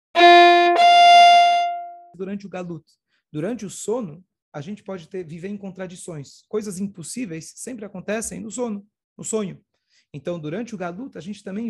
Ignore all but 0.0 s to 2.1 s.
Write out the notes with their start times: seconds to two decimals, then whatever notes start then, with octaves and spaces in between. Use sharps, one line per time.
0.16 F4
0.78 F5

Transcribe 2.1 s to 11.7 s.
durante o galut. Durante o sono, a gente pode ter, viver em contradições. Coisas impossíveis sempre acontecem no sono, no sonho. Então, durante o galut, a gente também